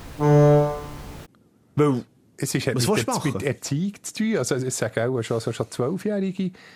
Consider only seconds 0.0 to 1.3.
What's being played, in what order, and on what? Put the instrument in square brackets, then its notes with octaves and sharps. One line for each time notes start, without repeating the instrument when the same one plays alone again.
[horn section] D3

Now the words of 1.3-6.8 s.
Weil, Es ist, Was mit, willst du der- machen? mit Erziehung zu tun. Also, ich sage auch, schon, also schon zwölfjährige